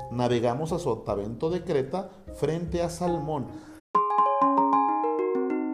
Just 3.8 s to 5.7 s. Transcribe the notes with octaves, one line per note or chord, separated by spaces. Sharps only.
G#4 C6
G#5
C6
C#5
C#4 C6
G#4 A#5
G#5 C6
D#4
A#4
F#4
C4
D#4